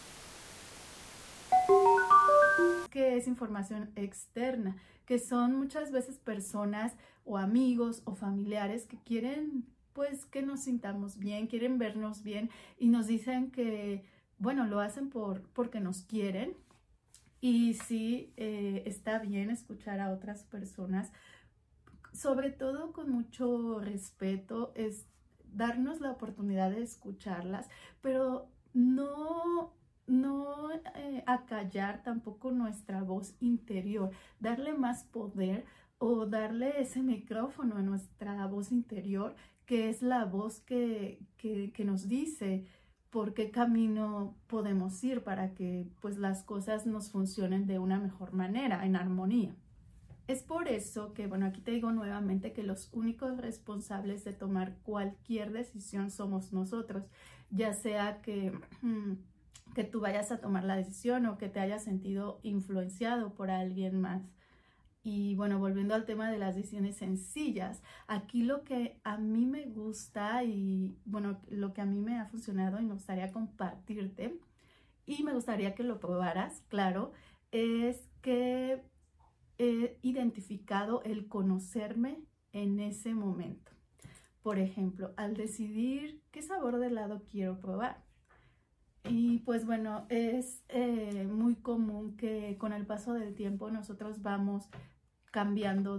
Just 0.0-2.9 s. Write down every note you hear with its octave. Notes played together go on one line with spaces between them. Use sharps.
F#5
G4
A#5
F#6
D6
D5
G6
F4